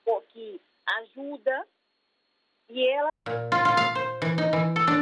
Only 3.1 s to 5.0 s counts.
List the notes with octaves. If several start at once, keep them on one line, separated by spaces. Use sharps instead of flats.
A#2
F4
F4
F5
C5
E3
D#4
E3
A4
D4